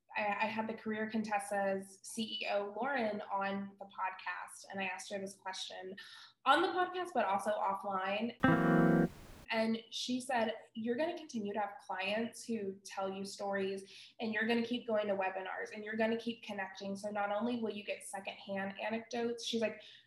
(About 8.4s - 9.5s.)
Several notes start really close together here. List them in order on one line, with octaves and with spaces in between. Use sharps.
C4 E3 A#3 F#3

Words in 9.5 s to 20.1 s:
And she said, You're going to continue to have clients who tell you stories, and you're going to keep going to webinars, and you're going to keep connecting. So not only will you get secondhand anecdotes, she's like,